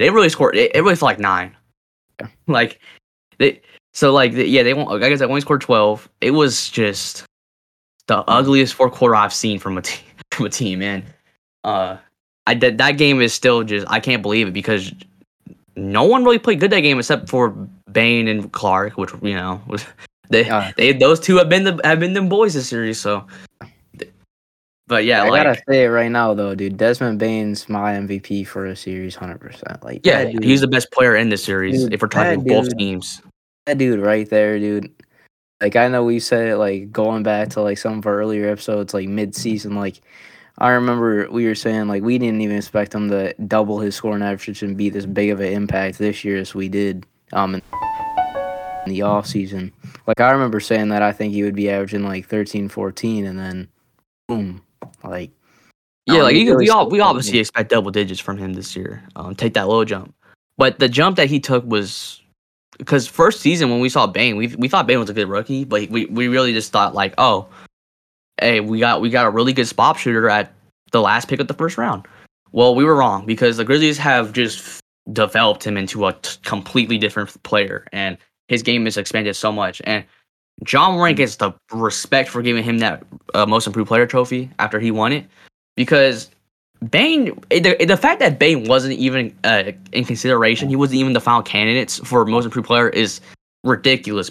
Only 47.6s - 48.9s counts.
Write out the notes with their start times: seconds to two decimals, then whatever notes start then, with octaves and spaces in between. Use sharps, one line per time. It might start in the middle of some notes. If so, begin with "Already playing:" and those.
47.73 B5
47.82 A5
48.00 A5
48.17 F#5
48.35 C#5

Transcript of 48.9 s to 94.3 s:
the off season. Like I remember saying that I think he would be averaging like 13, 14 and then boom. Like Yeah, Um, like you, we all we obviously expect double digits from him this year. Um, take that low jump, but the jump that he took was because first season when we saw Bane, we we thought Bane was a good rookie, but we we really just thought like, oh, hey, we got we got a really good spot shooter at the last pick of the first round. Well, we were wrong because the Grizzlies have just developed him into a t- completely different player, and his game has expanded so much. And Ja Morant gets the respect for giving him that uh, Most Improved Player trophy after he won it, because Bane, the, the fact that Bane wasn't even uh, in consideration, he wasn't even the final candidates for Most Improved Player is ridiculous.